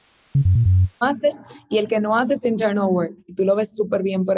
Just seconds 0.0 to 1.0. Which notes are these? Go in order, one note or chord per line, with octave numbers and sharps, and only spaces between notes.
C#3
F#2
A#2
F#2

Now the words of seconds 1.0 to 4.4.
hace, y el que no hace ese internal work, y tú lo ves súper bien por